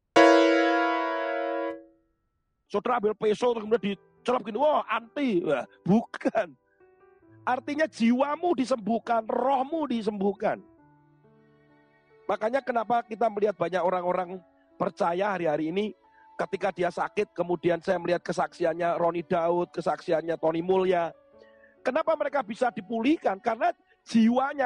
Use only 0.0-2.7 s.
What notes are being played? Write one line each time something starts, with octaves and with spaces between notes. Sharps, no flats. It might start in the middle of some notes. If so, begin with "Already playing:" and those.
E4 A#4 B4 C#5 F5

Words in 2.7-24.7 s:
Saudara ambil peso, kemudian dicelap begini, wah anti. Wah, bukan. Artinya jiwamu disembuhkan, rohmu disembuhkan. Makanya kenapa kita melihat banyak orang-orang percaya hari-hari ini ketika dia sakit, kemudian saya melihat kesaksiannya Roni Daud, kesaksiannya Tony Mulya. Kenapa mereka bisa dipulihkan? Karena jiwanya,